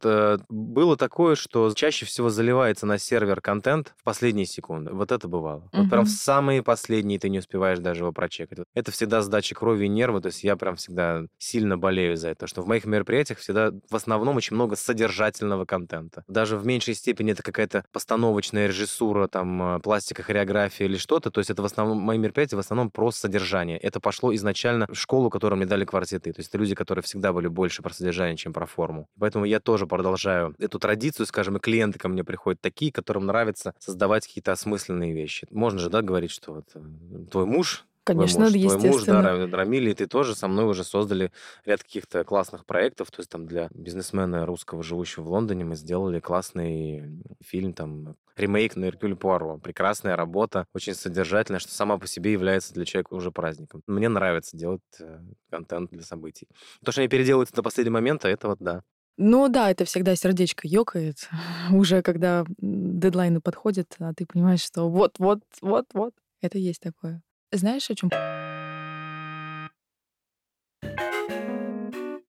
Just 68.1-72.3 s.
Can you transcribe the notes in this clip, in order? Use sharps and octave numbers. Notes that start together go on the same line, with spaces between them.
D#3 C#5 E5 G5 D#6
D2 G#2 D5
F4 C5 D#5 F#5 G#5
G#4
G#3 A#3 C#5
B3
D4 F#4